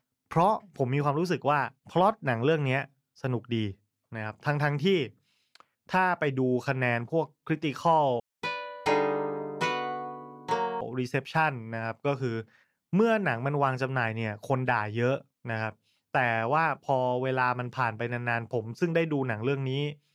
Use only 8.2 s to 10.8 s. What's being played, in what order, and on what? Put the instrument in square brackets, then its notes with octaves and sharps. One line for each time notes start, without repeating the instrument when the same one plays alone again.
[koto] B4 D5
D3 G3 D#4 F4 G#4
B3 F#4 B4 F5 F#5
F#3 A#3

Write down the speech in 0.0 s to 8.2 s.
เพราะผมมีความรู้สึกว่าพล็อตหนังเรื่องนี้สนุกดีนะครับทั้งทั้งที่ ถ้าไปดูคะแนนพวก critical